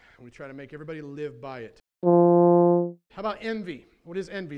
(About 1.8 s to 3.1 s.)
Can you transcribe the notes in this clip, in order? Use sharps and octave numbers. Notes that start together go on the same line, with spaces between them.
F3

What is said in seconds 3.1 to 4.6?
How about envy? What is envy?